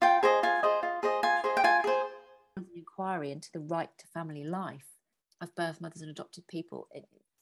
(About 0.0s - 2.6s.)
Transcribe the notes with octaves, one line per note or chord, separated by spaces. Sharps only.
F4 G5
G#4 C5 D#5
F4 G#5
G#4 C5 D#5
F4
G#4 C5 D#5
F4 G#5
G#4 C5 D#5
G5
F4 G#5
G#4 C5